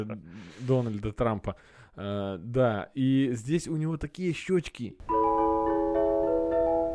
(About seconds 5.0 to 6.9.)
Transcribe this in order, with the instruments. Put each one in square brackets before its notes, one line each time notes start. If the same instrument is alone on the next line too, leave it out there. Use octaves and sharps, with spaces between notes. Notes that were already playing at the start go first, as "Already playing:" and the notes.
[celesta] E4 A4 C#5 B5
G#5
E4 A4 C#5 G#5
E4 G#4 C#5
E4 G#4 C#5 E5
E4 B4
E4 B4 E5
G#5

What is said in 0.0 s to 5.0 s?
Дональда Трампа. Да, и здесь у него такие щечки.